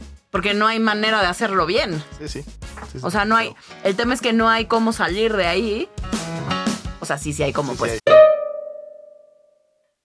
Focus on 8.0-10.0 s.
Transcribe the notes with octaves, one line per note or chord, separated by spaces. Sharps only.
D5 D#5